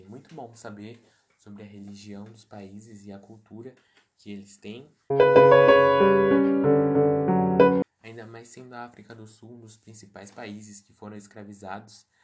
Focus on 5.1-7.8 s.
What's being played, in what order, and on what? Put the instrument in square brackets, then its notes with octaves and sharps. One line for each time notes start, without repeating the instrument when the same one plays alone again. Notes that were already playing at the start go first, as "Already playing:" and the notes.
Already playing: [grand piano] C#3
[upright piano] B4
[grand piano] C#3 [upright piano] B4
[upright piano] C#5
[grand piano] C#3 [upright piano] C#5
[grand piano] G3
C#4
D3
D3
F#3
[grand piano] C#4 [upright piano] B4